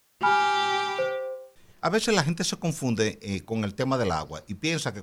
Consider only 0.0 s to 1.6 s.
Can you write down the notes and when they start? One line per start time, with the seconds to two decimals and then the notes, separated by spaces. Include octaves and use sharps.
0.23 G4 G#5 B5 F6
0.98 C5